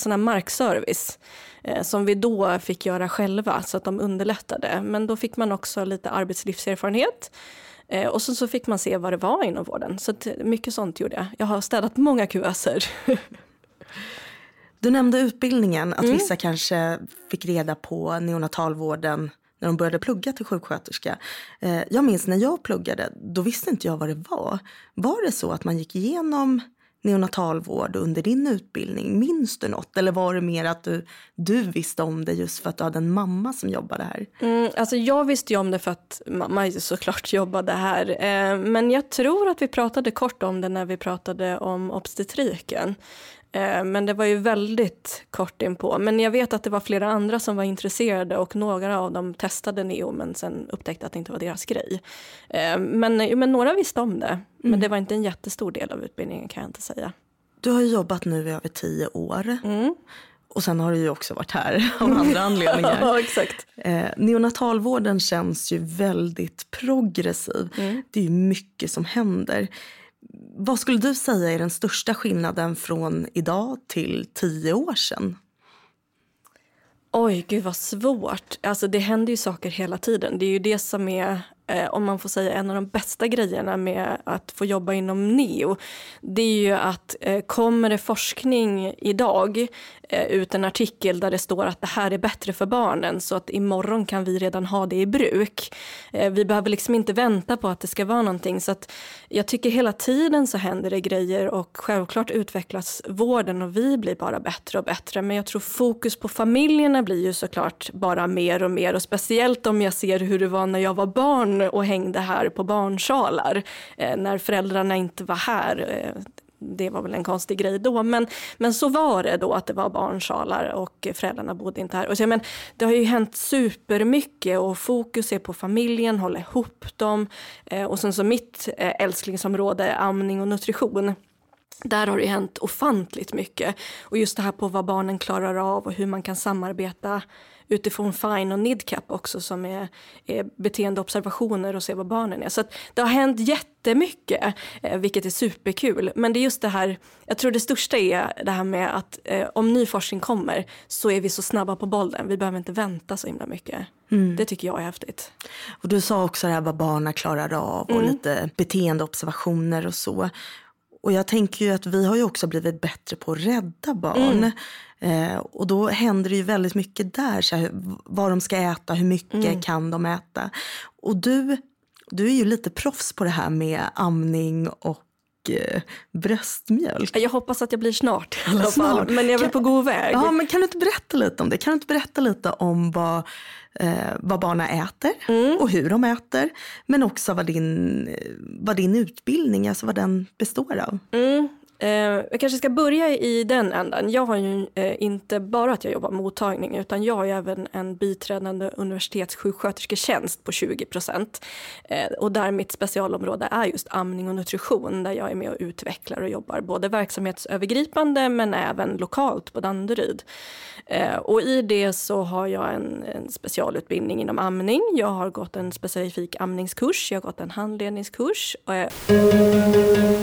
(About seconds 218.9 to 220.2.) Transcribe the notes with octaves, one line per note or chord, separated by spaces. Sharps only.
G#3
G#3
G#3
G#3
G#3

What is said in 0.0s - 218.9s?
sån här markservice eh, som vi då fick göra själva så att de underlättade. Men då fick man också lite arbetslivserfarenhet. Eh, och så, så fick man se vad det var inom vården. Så mycket sånt gjorde jag. Jag har städat många kuvöser. Du nämnde utbildningen, att mm. vissa kanske fick reda på neonatalvården när de började plugga till sjuksköterska. Eh, jag minns när jag pluggade, då visste inte jag vad det var. Var det så att man gick igenom neonatalvård under din utbildning? Minns du något? Eller var det mer att du, du visste om det just för att du hade en mamma som jobbade här? Mm, alltså jag visste ju om det för att mamma såklart jobbade här. Eh, men jag tror att vi pratade kort om det när vi pratade om obstetriken. Eh, men det var ju väldigt kort inpå. Men jag vet att det var flera andra som var intresserade och några av dem testade neo men sen upptäckte att det inte var deras grej. Eh, men, men några visste om det. Mm. Men det var inte en jättestor del av utbildningen kan jag inte säga. Du har jobbat nu i över tio år. Mm. Och sen har du ju också varit här av andra anledningar. ja, exakt. Eh, neonatalvården känns ju väldigt progressiv. Mm. Det är mycket som händer. Vad skulle du säga är den största skillnaden från idag till tio år sedan? Oj, gud vad svårt. Alltså det händer ju saker hela tiden. Det är ju det som är eh, om man får säga en av de bästa grejerna med att få jobba inom NEO, det är ju att eh, kommer det forskning idag eh, ut en artikel där det står att det här är bättre för barnen så att imorgon kan vi redan ha det i bruk. Eh, vi behöver liksom inte vänta på att det ska vara någonting. Så att jag tycker hela tiden så händer det grejer och självklart utvecklas vården och vi blir bara bättre och bättre. Men jag tror fokus på familjerna blir ju såklart bara mer och mer. Och speciellt om jag ser hur det var när jag var barn och hängde här på barnsalar eh, när föräldrarna inte var här. Eh, det var väl en konstig grej då, men, men så var det då att det var barnsalar och föräldrarna bodde inte här. Och så, men, det har ju hänt supermycket och fokus är på familjen, hålla ihop dem. Eh, och sen så mitt eh, älsklingsområde, amning och nutrition. Där har det hänt ofantligt mycket. Och just det här på vad barnen klarar av och hur man kan samarbeta utifrån FINE och NIDCAP också som är, är beteendeobservationer och se vad barnen är. Så det har hänt jättemycket, eh, vilket är superkul. Men det är just det här, jag tror det största är det här med att eh, om ny forskning kommer så är vi så snabba på bollen. Vi behöver inte vänta så himla mycket. Mm. Det tycker jag är häftigt. Och du sa också det här vad barnen klarar av och mm. lite beteendeobservationer och så. Och jag tänker ju att vi har ju också blivit bättre på att rädda barn. Mm. Eh, och då händer det ju väldigt mycket där. Så här, vad de ska äta, hur mycket mm. kan de äta. Och du, du är ju lite proffs på det här med amning och eh, bröstmjölk. Jag hoppas att jag blir snart i alla snart. fall. Men jag är väl på god väg. Ja, men kan du inte berätta lite om det? Kan du inte berätta lite om vad, eh, vad barnen äter mm. och hur de äter. Men också vad din, vad din utbildning, alltså vad den består av. Mm. Eh, jag kanske ska börja i den änden. Jag har ju eh, inte bara att jag jobbar mottagning utan jag har ju även en biträdande universitetssjukskötersketjänst på 20 procent. Eh, och där mitt specialområde är just amning och nutrition där jag är med och utvecklar och jobbar både verksamhetsövergripande men även lokalt på Danderyd. Eh, och i det så har jag en, en, specialutbildning inom amning. Jag har gått en specifik amningskurs, jag har gått en handledningskurs eh,